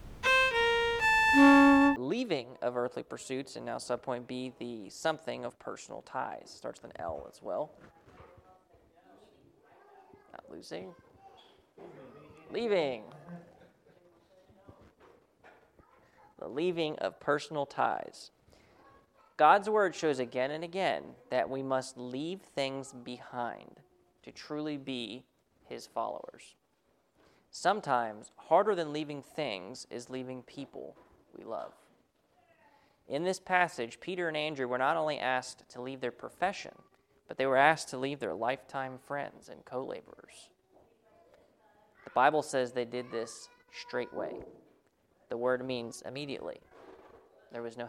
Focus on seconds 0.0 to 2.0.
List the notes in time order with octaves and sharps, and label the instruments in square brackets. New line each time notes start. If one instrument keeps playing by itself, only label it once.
[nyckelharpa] C5
A#4
A5
[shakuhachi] C#4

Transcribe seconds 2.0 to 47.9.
leaving of earthly pursuits, and now subpoint B, the something of personal ties. Starts with an L as well. Not losing. Leaving. The leaving of personal ties. God's word shows again and again that we must leave things behind to truly be his followers. Sometimes, harder than leaving things is leaving people we love. In this passage, Peter and Andrew were not only asked to leave their profession, but they were asked to leave their lifetime friends and co laborers. The Bible says they did this straightway. The word means immediately, there was no